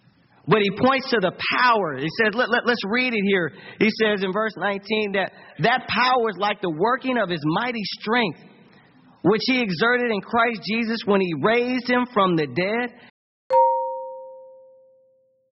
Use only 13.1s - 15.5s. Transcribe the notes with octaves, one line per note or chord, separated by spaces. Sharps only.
C5 A#5